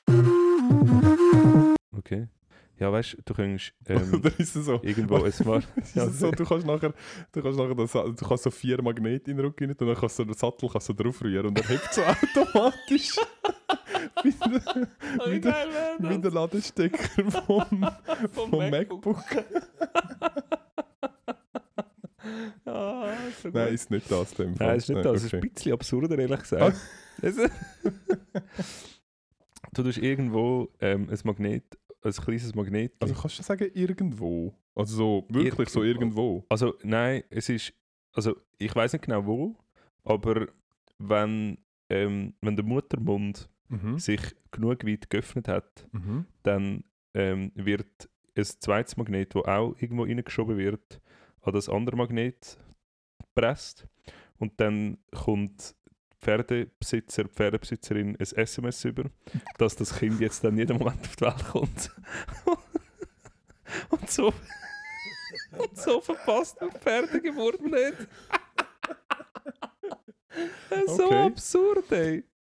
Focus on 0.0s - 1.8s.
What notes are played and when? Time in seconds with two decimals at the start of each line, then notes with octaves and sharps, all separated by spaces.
0.08 B2 F4
0.24 F4
0.59 B3
0.70 A#2 D4
0.81 A#2
0.86 B3
0.92 G#2
1.02 F#2 D#4
1.18 F4
1.33 A#2 D#4
1.44 B2
1.54 D3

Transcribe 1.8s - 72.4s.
okay. Ja, weißt du, du kannst ähm, oder ist es so? irgendwo ein Smart... Ist es so, du kannst nachher, du kannst nachher das, du kannst so vier Magnete in den Rücken rein und dann kannst du so den Sattel kannst du drauf rühren und er hebt so automatisch wie der, wie der, wie der Ladestecker vom, vom MacBook. Ah, so. Nein, ist nicht das. in dem Fall. Nein, es ist nicht das. Es ist Okay. ein bisschen absurder, ehrlich gesagt. Also, du tust irgendwo ähm, ein Magnet, ein kleines Magnet. Also kannst du sagen, irgendwo? Also so, wirklich so irgendwo? Also nein, es ist, also ich weiß nicht genau wo, aber wenn, ähm, wenn der Muttermund Mhm. sich genug weit geöffnet hat, Mhm. dann ähm, wird ein zweites Magnet, das auch irgendwo reingeschoben wird, an das andere Magnet gepresst und dann kommt Pferdebesitzer, Pferdebesitzerin ein SMS über, dass das Kind jetzt dann jeden Moment auf die Welt kommt. und so und so verpasst man Pferdegeburt nicht. Das ist so Okay. absurd, ey.